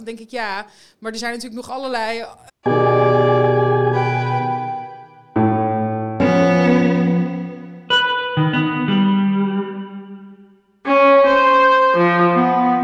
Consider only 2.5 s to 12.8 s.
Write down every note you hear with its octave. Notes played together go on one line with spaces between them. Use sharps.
B2 D#3 G4 G#4 D5 G#5
B4 G5
A2
F3 B3 C#4
B4
D#3
B3
G3
C#4
C5
F3
B3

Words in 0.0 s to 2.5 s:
Dan denk ik, ja, maar er zijn natuurlijk nog allerlei eh,